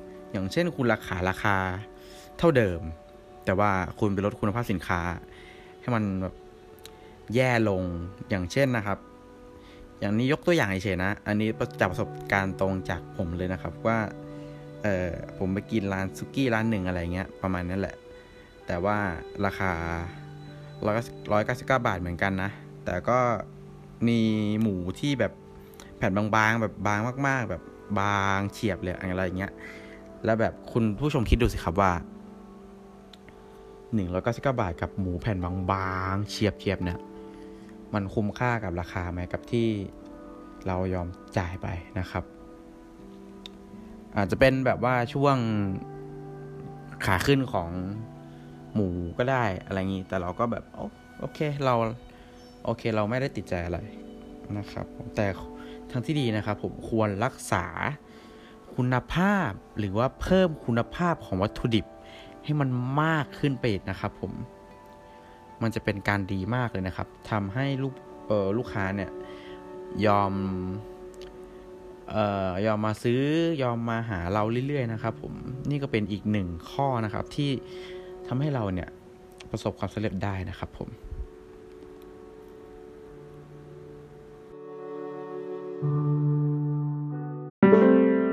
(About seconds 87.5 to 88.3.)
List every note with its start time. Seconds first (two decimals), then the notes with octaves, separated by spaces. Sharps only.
87.62 G3
87.72 A3
87.82 C4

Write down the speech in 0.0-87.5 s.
อย่างเช่นคุณราคาราคาเท่าเดิมแต่ว่าคุณไปลดคุณภาพสินค้าให้มันแบบแย่ลงอย่างเช่นนะครับอย่างนี้ยกตัวอย่างเฉยๆนะ อันนี้จากประสบการณ์ตรงจากผมเลยนะครับว่าเออผมไปกินร้านซุกี้ร้านหนึ่งอะไรเงี้ยประมาณนั้นแหละแต่ว่าราคาร้อยร้อยเก้าสิบเก้าบาทเหมือนกันนะแต่ก็มีหมูที่แบบแผ่นบางๆ แบบบางมาก ๆ แบบบางเฉียบเลยอะไรเงี้ยแล้วแบบคุณผู้ชมคิดดูสิครับว่าหนึ่งร้อยเก้าสิบเก้าบาทกับหมูแผ่นบางๆเฉียบๆเนี่ยมันคุ้มค่ากับราคาไหมกับที่เรายอมจ่ายไปนะครับอาจจะเป็นแบบว่าช่วงขาขึ้นของหมูก็ได้อะไรงี้ แต่เราก็แบบโอเคเราโอเคเราไม่ได้ติดใจอะไรนะครับแต่ทางที่ดีนะครับ ผมควรรักษาคุณภาพหรือว่าเพิ่มคุณภาพของวัตถุดิบให้มันมากขึ้นไปอีกนะครับผมมันจะเป็นการดีมากเลยนะครับทำให้ลูกเออลูกค้าเนี่ยยอมเอ่อยอมมาซื้อยอมมาหาเราเรื่อยๆนะครับ ผมนี่ก็เป็นอีกหนึ่งข้อนะครับที่ทำให้เราเนี่ยประสบความสำเร็จได้นะครับ ผม